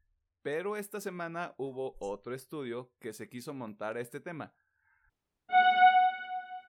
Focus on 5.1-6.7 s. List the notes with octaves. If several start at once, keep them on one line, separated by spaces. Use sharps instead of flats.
F#5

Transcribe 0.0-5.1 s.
Pero esta semana hubo otro estudio que se quiso montar a este tema.